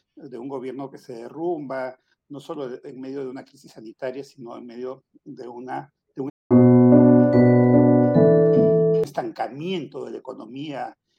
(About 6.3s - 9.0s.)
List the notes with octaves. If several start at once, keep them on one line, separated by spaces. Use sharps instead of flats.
B2 C5
D4
B2 B4
D4
E3 A4
E3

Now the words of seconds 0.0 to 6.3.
de un gobierno que se derrumba, no solo en medio de una crisis sanitaria, sino en medio de, una, de un